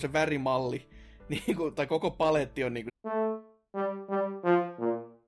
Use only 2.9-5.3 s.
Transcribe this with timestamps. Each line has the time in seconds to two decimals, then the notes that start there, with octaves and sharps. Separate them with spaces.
3.05 A3
3.74 G3
4.09 G3
4.44 F3
4.79 A#2